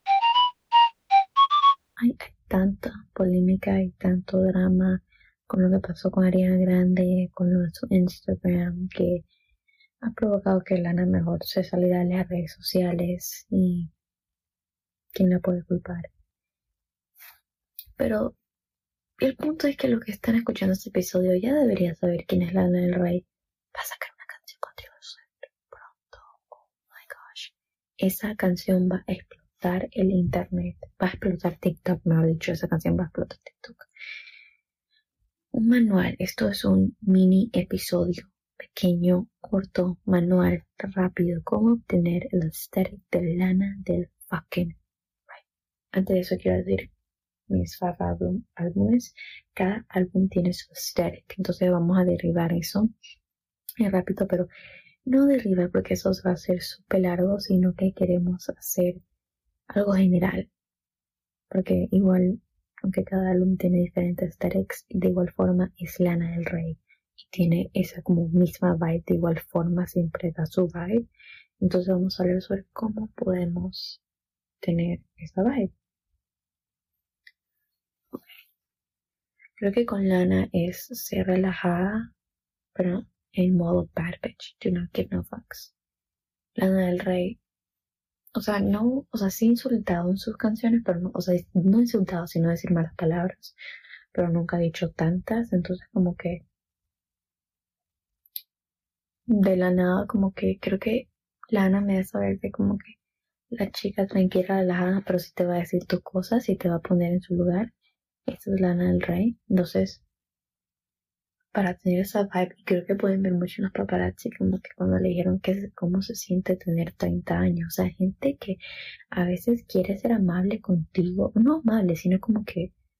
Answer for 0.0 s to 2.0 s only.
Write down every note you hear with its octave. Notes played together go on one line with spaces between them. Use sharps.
G5
A#5
B5
A#5
G5
C#6
D6
C#6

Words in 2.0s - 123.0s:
Hay, tanta polémica y tanto drama con lo que pasó con Ariana Grande, con lo de su Instagram, que ha provocado que Lana mejor se saliera de las redes sociales y quién la puede culpar. Pero el punto es que los que están escuchando este episodio ya deberían saber quién es Lana del Rey. Esa canción va a explotar el internet, va a explotar TikTok, mejor dicho, esa canción va a explotar TikTok. Un manual, esto es un mini episodio, pequeño, corto, manual, rápido, cómo obtener el aesthetic de lana del fucking. Antes de eso quiero decir mis favorite álbumes, cada álbum tiene su aesthetic, entonces vamos a derribar eso es rápido, pero no derriba porque eso va a ser súper largo, sino que queremos hacer algo general. Porque igual, aunque cada álbum tiene diferentes aesthetics, de igual forma es Lana del Rey. Y tiene esa como misma vibe, de igual forma siempre da su vibe. Entonces vamos a hablar sobre cómo podemos tener esa vibe. Creo que con Lana es ser relajada, pero en modo bad bitch, do not give no fucks. Lana del Rey, o sea, no, o sea, sí insultado en sus canciones, pero no, o sea, no insultado, sino decir malas palabras, pero nunca ha dicho tantas, entonces como que de la nada, como que creo que Lana me hace saber que como que la chica tranquila, relajada, pero sí te va a decir tus cosas y te va a poner en su lugar. Esta es Lana del Rey. Entonces, para tener esa vibe. Y creo que pueden ver mucho en los paparazzi como que cuando le dijeron que cómo se siente tener 30 años. O sea, gente que a veces quiere ser amable contigo. No amable, sino como que